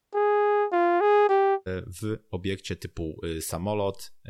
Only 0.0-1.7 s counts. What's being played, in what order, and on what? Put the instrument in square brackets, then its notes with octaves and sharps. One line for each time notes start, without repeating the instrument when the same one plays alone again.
[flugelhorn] G#4
F4
G#4
G4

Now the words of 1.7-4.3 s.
w obiekcie typu samolot